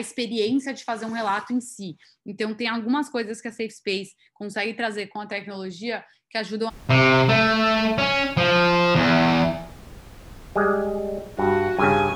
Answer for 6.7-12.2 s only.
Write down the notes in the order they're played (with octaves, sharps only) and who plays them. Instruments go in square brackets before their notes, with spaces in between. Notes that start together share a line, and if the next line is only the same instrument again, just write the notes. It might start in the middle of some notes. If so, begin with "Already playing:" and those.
[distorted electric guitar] C3
A3
C#4
F3
E2
[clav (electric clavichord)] G3 G#3
[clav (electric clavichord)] G2 [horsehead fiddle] F#4
[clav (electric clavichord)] G2 C#3 [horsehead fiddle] G#5